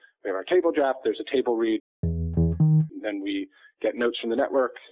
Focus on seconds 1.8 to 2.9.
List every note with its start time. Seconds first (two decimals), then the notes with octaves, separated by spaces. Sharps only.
2.03 E2
2.37 E2
2.60 D#3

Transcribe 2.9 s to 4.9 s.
And then we get notes from the network.